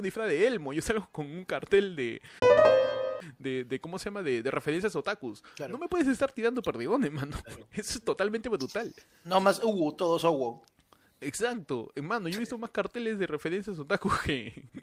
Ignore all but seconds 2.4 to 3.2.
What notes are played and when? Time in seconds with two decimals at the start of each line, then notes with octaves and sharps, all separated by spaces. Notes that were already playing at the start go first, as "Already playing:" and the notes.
2.42 B4
2.50 D5
2.57 D#5
2.65 C5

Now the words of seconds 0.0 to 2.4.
un disfraz de Elmo, yo salgo con un cartel de,